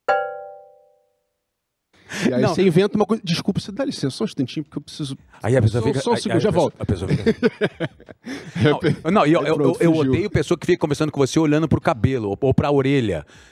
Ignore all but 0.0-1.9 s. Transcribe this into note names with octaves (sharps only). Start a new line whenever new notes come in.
B4 C5 D5 G5 C6